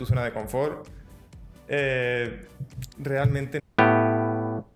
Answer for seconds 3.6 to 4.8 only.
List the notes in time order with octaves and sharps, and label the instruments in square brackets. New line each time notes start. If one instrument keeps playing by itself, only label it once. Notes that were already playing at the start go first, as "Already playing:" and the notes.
[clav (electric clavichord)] A2 B3 G4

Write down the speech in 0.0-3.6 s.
zona de confort, eh, realmente